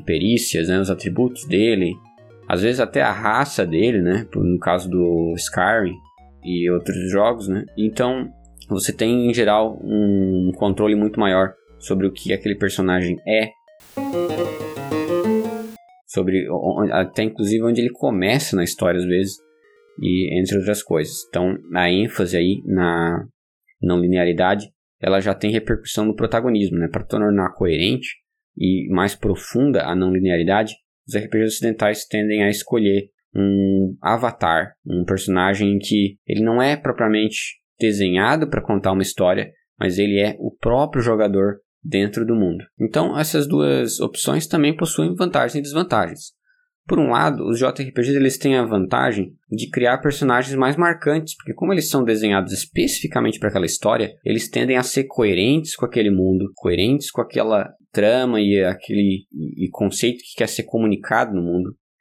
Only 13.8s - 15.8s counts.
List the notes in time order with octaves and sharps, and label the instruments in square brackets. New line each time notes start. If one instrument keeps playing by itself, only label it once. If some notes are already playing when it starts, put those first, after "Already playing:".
[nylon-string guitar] C#4
F3
D#3
F3
D#3
D#3
C#3
D#3
F3
A3
A#3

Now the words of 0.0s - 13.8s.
perícias, né, os atributos dele, às vezes até a raça dele, né, no caso do Skyrim e outros jogos, né. Então, você tem em geral um controle muito maior sobre o que aquele personagem é,